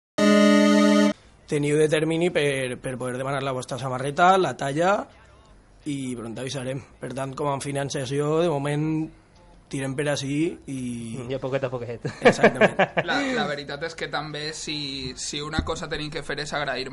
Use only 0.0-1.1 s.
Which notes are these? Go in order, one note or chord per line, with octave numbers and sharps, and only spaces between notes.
G#3 D4 D#5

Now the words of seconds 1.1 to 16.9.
teniu de termini per, per poder demanar la vostra samarreta, la talla i pront avisarem. Per tant, com a financiació, de moment tirem per així i... I a poquet a poquet. Exactament. La, la veritat és que també si, si una cosa tenim que fer és agrair